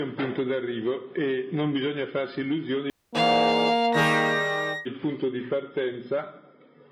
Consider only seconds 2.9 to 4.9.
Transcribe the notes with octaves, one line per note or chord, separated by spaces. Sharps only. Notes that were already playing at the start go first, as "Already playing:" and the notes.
E2 G#2 A#3 F5
D#3 G3 G#4 A#6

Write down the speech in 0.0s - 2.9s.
è un punto d'arrivo e non bisogna farsi illusioni,